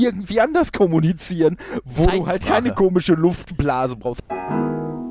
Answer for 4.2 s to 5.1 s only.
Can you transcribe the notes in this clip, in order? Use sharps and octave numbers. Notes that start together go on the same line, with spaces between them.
F#2 E5 G#5
D#3 G#3 B3 E4